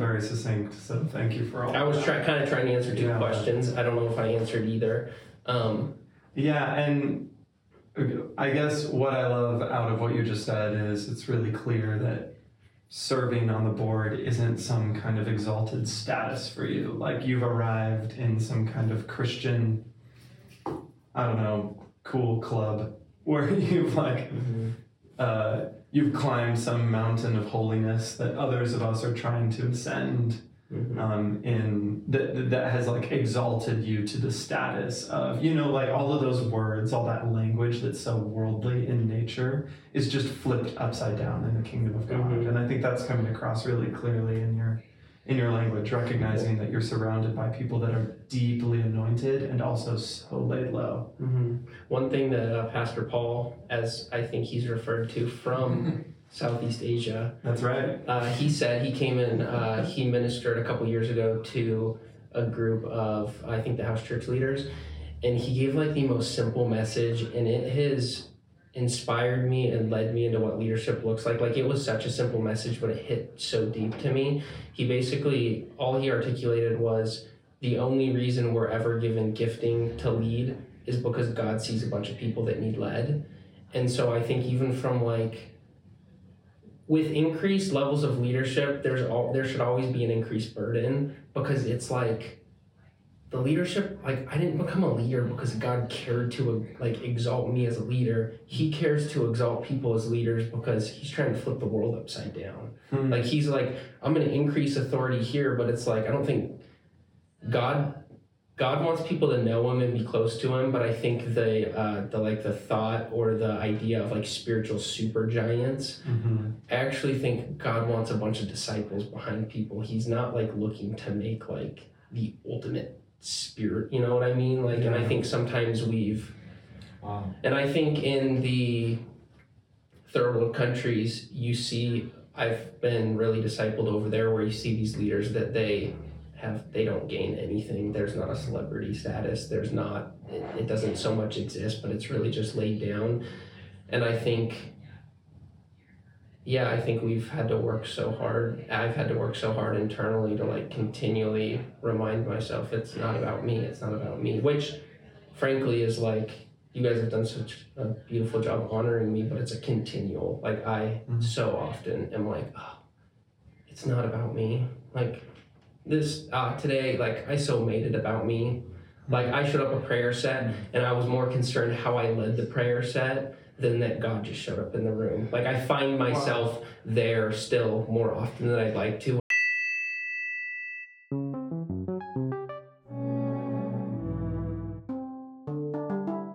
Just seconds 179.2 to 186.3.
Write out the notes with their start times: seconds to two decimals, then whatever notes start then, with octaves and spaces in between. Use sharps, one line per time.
179.30 B6 E7
181.12 C#3
181.34 C4
181.51 E3
181.70 F#2
181.88 F#3
182.01 G#5
182.16 C3
182.32 G4
182.49 D5
182.85 B2 G3 A3 C#4
183.94 B1 G#2 E3
184.89 C4
185.47 D3
185.74 D4
185.90 G3
186.07 E4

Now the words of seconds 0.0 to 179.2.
very succinct, so thank you for all. I was try, kind of trying to answer two Yeah. questions. I don't know if I answered either. Um, Yeah, and I guess what I love out of what you just said is it's really clear that serving on the board isn't some kind of exalted status for you. Like you've arrived in some kind of Christian, I don't know, cool club where you've like uh, you've climbed some mountain of holiness that others of us are trying to ascend mhm. um, in that that has like exalted you to the status of you know like all of those words, all that language that's so worldly in nature is just flipped upside down in the kingdom of God, Mhm. and I think that's coming across really clearly in your in your language, recognizing that you're surrounded by people that are deeply anointed and also so laid low. hmm One thing that uh, Pastor Paul, as I think he's referred to from Southeast Asia, That's right. uh, he said he came in, uh, he ministered a couple years ago to a group of, I think, the house church leaders, and he gave like the most simple message, and it has inspired me and led me into what leadership looks like. Like it was such a simple message, but it hit so deep to me. He basically, all he articulated was the only reason we're ever given gifting to lead is because God sees a bunch of people that need led. And so I think even from like with increased levels of leadership, there's all there should always be an increased burden because it's like the leadership like I didn't become a leader because God cared to like exalt me as a leader. He cares to exalt people as leaders because he's trying to flip the world upside down. Hmm. Like he's like, I'm gonna increase authority here, but it's like I don't think God God wants people to know him and be close to him, but I think the uh, the like the thought or the idea of like spiritual super giants, Mhm. I actually think God wants a bunch of disciples behind people. He's not like looking to make like the ultimate spirit, you know what I mean? Like and I think sometimes we've Wow. and I think in the third world countries, you see, I've been really discipled over there where you see these leaders that they have, they don't gain anything. There's not a celebrity status. There's not, it, it doesn't so much exist, but it's really just laid down. And I think, yeah, I think we've had to work so hard. I've had to work so hard internally to like continually remind myself it's not about me. It's not about me, which frankly is like, you guys have done such a beautiful job honoring me, but it's a continual. Like I Mhm. so often am like, oh, it's not about me. Like this uh, today, like I so made it about me. Like I showed up a prayer set, and I was more concerned how I led the prayer set than that God just showed up in the room. Like I find myself there still more often than I'd like to,